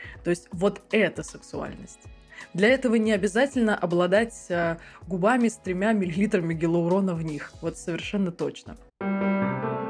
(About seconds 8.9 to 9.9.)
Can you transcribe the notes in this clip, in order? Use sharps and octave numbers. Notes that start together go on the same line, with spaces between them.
G3
G3
C3
A3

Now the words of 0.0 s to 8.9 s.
То есть вот это сексуальность. Для этого не обязательно обладать э, губами с тремя миллилитрами гиалурона в них. Вот совершенно точно.